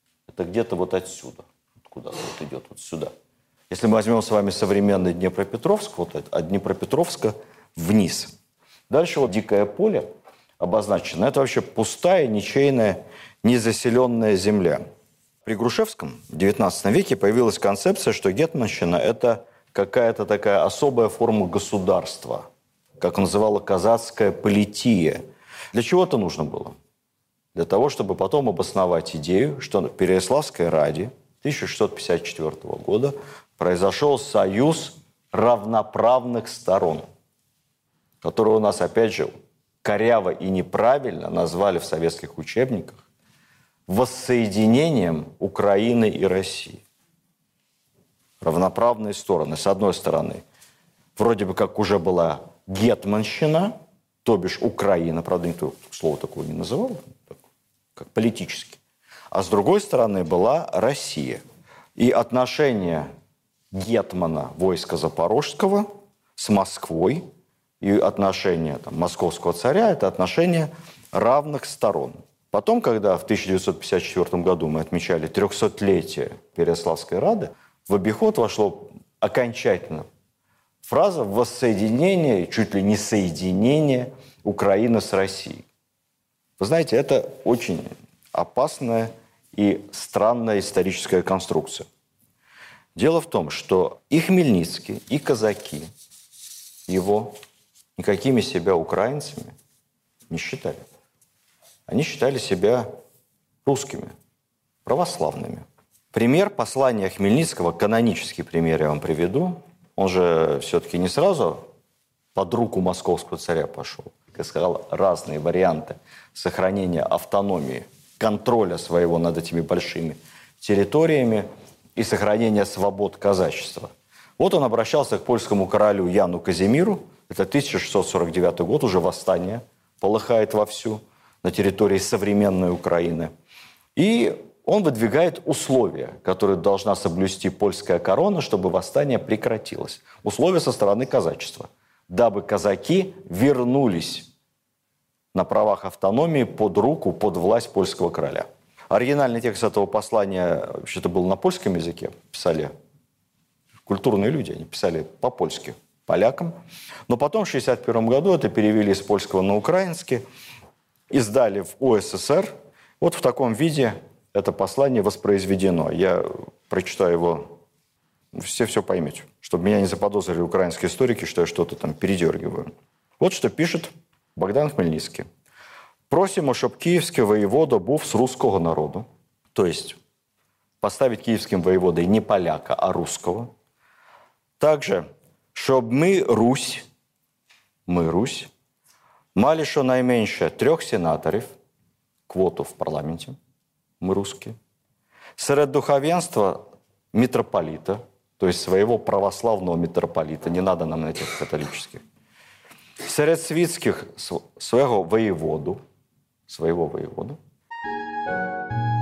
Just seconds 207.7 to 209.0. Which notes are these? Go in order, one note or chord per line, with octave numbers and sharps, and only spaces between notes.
A#5
A#3 D#4 G#4 G#5
G#5
G#5
F#3 D#4 A#4 C#5 F#5
A#2 G#3 D#4 G#5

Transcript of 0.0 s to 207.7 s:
Это где-то вот отсюда куда-то вот идет вот сюда. Если мы возьмем с вами современный Днепропетровск, вот от Днепропетровска вниз. Дальше вот дикое поле обозначено. Это вообще пустая, ничейная, незаселенная земля. При Грушевском в XIX веке появилась концепция, что гетманщина– это какая-то такая особая форма государства, как называла казацкая полития. Для чего это нужно было? Для того, чтобы потом обосновать идею, что Переяславская Ради– 1654 года произошел союз равноправных сторон, который у нас, опять же, коряво и неправильно назвали в советских учебниках воссоединением Украины и России. Равноправные стороны. С одной стороны, вроде бы как уже была гетманщина, то бишь Украина, правда, никто слова такого не называл, как политически. А с другой стороны была Россия. И отношения Гетмана войска Запорожского с Москвой и отношения там, московского царя– это отношения равных сторон. Потом, когда в 1954 году мы отмечали 300-летие Переславской Рады, в обиход вошло окончательно фраза «воссоединение», чуть ли не соединение Украины с Россией. Вы знаете, это очень опасная и странная историческая конструкция. Дело в том, что и Хмельницкий, и казаки его никакими себя украинцами не считали. Они считали себя русскими, православными. Пример послания Хмельницкого, канонический пример я вам приведу. Он же все-таки не сразу под руку московского царя пошел. Искал разные варианты сохранения автономии, контроля своего над этими большими территориями и сохранения свобод казачества. Вот он обращался к польскому королю Яну Казимиру, это 1649 год, уже восстание полыхает вовсю на территории современной Украины. И он выдвигает условия, которые должна соблюсти польская корона, чтобы восстание прекратилось. Условия со стороны казачества. Дабы казаки вернулись на правах автономии под руку, под власть польского короля. Оригинальный текст этого послания вообще-то был на польском языке. Писали культурные люди, они писали по-польски полякам. Но потом в 1961 году это перевели с польского на украинский, издали в УССР. Вот в таком виде это послание воспроизведено. Я прочитаю его, все все поймете, чтобы меня не заподозрили украинские историки, что я что-то там передергиваю. Вот что пишет Богдан Хмельницкий. Просимо, щоб київський воєвода був з руського народу, то есть поставить киевским воеводой не поляка, а русского. Также, щоб ми, Русь, ми, Русь, мали щонайменше трьох сенаторів, квоту в парламенті, ми русські, серед духовенства митрополита, то есть своего православного митрополита, не надо нам этих католических, серед світських свого воєводу, своего воеводу,